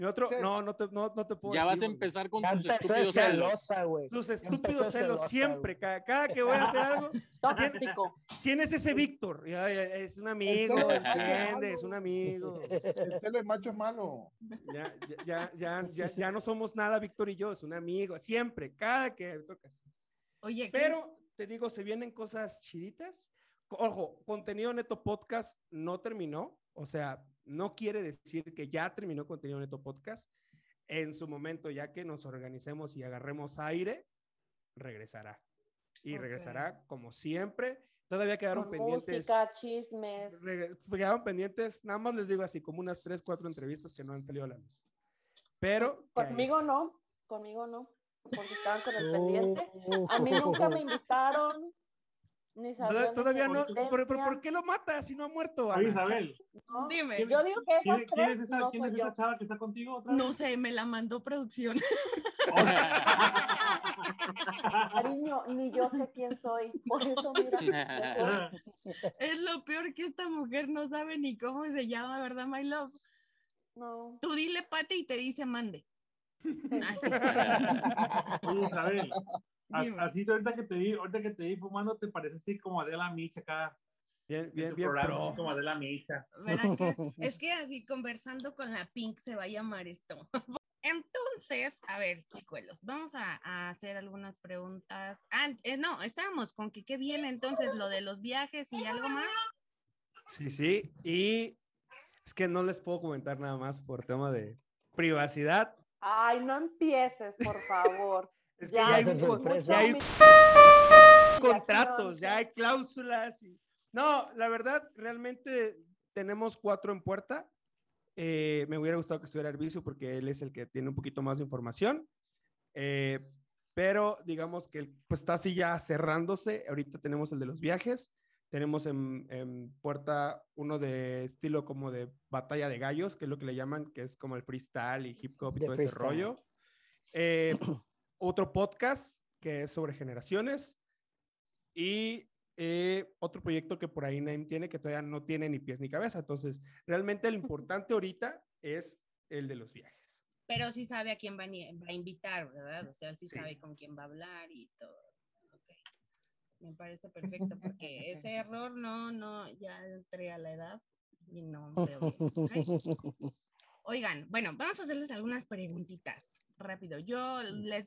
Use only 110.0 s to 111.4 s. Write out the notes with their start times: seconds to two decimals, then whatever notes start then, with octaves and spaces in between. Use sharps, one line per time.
110.21 D#5
110.56 D5
110.91 D#5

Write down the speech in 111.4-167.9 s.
contratos, ya hay cláusulas. y- No, la verdad, realmente tenemos cuatro en puerta. Eh, me hubiera gustado que estuviera Arbizu porque él es el que tiene un poquito más de información. Eh, pero digamos que pues está así ya cerrándose. Ahorita tenemos el de los viajes. Tenemos en, en puerta uno de estilo como de batalla de gallos, que es lo que le llaman, que es como el freestyle y hip hop y De todo ese freestyle. rollo. Eh, otro podcast que es sobre generaciones. Y eh, otro proyecto que por ahí Naim tiene que todavía no tiene ni pies ni cabeza. Entonces, realmente lo importante ahorita es el de los viajes. Pero sí sabe a quién va a, invitar, ¿verdad? O sea, sí, Sí. sabe con quién va a hablar y todo. Ok. Me parece perfecto porque ese error no, no, ya entré a la edad y no veo bien. Oigan, bueno, vamos a hacerles algunas preguntitas rápido. Yo les